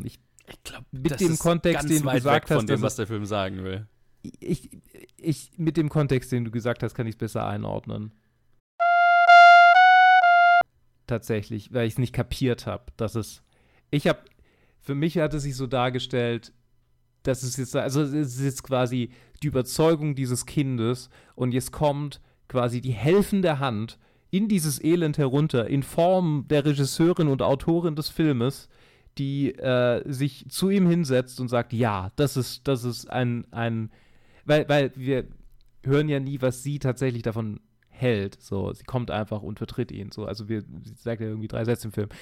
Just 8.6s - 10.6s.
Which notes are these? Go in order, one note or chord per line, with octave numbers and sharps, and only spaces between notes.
F5
F5
F#5
F5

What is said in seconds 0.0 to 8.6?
Ich ich glaube, mit dem Kontext, den du gesagt hast, von dem, was der Film sagen will. Ich, ich, mit dem Kontext, den du gesagt hast, kann ich es besser einordnen.